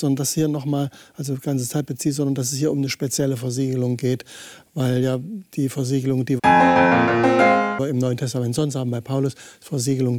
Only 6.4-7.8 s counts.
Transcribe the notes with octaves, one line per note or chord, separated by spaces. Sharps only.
F2 G#5
C4
F2
A#2
A#2
C4
G#3 F5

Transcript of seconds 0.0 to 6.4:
sondern dass hier nochmal, also ganze Zeit bezieht, sondern dass es hier um eine spezielle Versiegelung geht, weil ja die Versiegelung, die